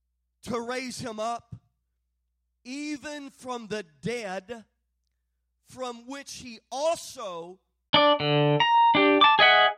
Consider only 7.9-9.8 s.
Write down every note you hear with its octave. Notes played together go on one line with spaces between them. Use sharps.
D4 D5
D3
A#5
D4 G4
A5 D6
G#4 D#5 E5 F#5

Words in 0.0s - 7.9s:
to raise him up even from the dead, from which he also